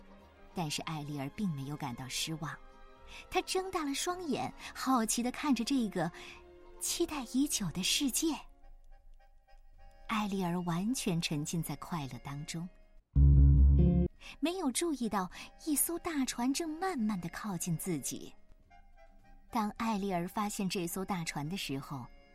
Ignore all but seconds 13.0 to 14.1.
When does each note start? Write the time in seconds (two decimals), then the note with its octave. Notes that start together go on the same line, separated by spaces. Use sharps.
13.16 C#2
13.37 C#2
13.58 C#2
13.79 F3